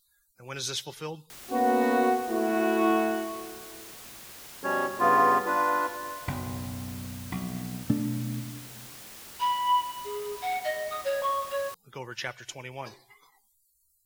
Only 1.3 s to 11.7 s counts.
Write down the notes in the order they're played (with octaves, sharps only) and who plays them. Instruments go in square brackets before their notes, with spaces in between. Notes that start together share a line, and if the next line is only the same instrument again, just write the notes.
[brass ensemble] A#3 B3 C#4 F#4
A3 E4 F#4
[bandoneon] B2 F3 G3 C#4 C#5
G2 C#3 B3 F4
D4 F4 B4
[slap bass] F#1 B1 F#2
B1 F2
B2 A3 D4
[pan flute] B5
G#4
F#5
D#5
D#6
C#5
C#6
C#5